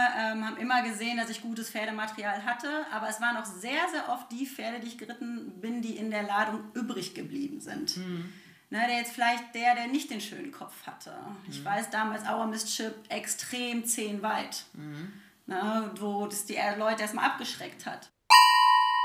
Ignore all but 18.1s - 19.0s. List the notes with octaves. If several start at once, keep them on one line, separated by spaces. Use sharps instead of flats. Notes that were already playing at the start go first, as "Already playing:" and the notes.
A5 B5 C6 A#6 F#7